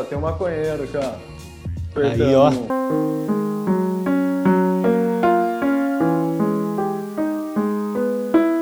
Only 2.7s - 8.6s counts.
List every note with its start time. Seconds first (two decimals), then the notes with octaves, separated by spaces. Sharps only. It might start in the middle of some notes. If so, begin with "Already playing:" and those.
Already playing: C4
2.90 D#3
3.28 G#3
3.67 F#3
4.06 C#4
4.45 F#3
4.84 A#3
5.23 F4
5.62 C#4
6.00 E3
6.39 G#3
6.78 G4
7.18 D#4
7.56 G#3
7.95 B3
8.34 E4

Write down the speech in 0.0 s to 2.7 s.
tem o maconheiro, cara. Aí, ó.